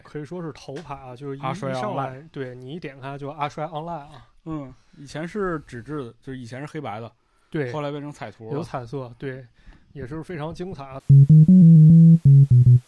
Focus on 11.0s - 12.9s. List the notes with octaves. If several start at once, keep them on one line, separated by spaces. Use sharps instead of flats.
C#3
D#3
F#3
E3
D#3
E3
C#3
B2
B2